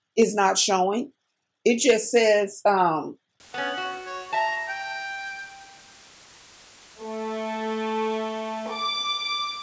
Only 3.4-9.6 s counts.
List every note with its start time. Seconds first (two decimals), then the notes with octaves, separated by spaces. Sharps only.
3.54 B3 C#4 F#5
3.78 F#4
4.06 C#5
4.33 E5 A5 A#5
4.69 G5
7.01 A3
8.69 D6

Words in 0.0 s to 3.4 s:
is not showing. It just says um,